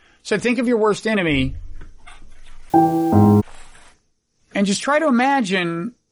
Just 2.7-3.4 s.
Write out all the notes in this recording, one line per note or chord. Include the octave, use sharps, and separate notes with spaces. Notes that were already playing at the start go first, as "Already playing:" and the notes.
E3 G5
G#2